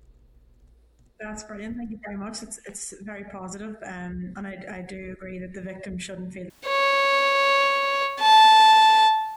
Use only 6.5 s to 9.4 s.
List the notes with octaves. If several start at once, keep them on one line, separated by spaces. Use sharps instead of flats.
C#5
A5